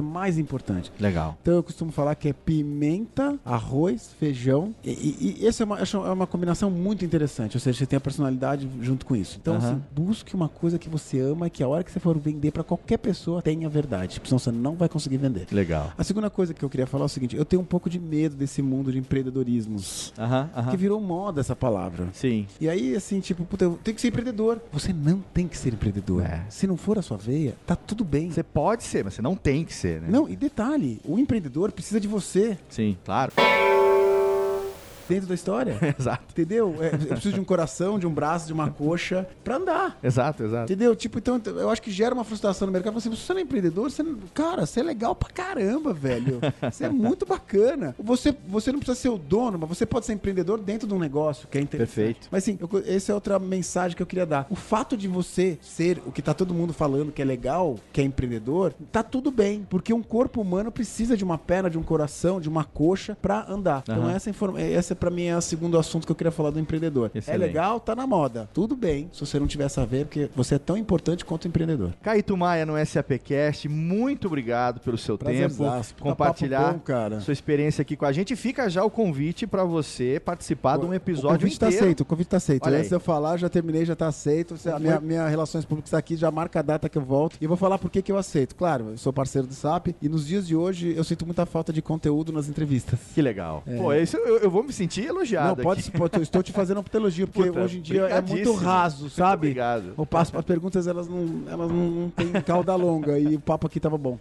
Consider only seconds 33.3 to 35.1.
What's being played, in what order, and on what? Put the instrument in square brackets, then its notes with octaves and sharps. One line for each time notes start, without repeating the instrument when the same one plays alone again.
[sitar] G3 A3 [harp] B4 C#5 A5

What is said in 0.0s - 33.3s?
mais importante. Legal. Então eu costumo falar que é pimenta, arroz, feijão. E, e, e essa é uma, é uma combinação muito interessante. Ou seja, você tem a personalidade junto com isso. Então, Aham. assim, busque uma coisa que você ama e que a hora que você for vender pra qualquer pessoa tenha verdade. Senão você não vai conseguir vender. Legal. A segunda coisa que eu queria falar é o seguinte: eu tenho um pouco de medo desse mundo de empreendedorismos. Aham, aham. Que virou moda essa palavra. Sim. E aí, assim, tipo, puta, eu tenho que ser empreendedor. Você não tem que ser empreendedor. É. Se não for a sua veia, tá tudo bem. Você pode ser, mas você não tem que ser, né? Não, e detalhe, o empreendedor precisa de você Sim, claro.